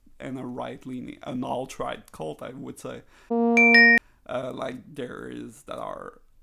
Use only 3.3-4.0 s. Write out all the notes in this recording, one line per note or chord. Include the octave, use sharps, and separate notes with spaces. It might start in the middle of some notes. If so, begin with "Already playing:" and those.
Already playing: A#3
D7
A#6